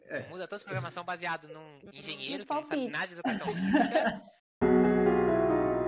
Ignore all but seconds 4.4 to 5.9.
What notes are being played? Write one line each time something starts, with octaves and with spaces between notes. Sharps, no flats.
B1 B2 F#3 F#4 G#4
F#4 G#4
F4 G4
E4 F#4
D#4 F4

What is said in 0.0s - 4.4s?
É. Muda toda a sua programação baseado num engenheiro que não sabe nada de educação física,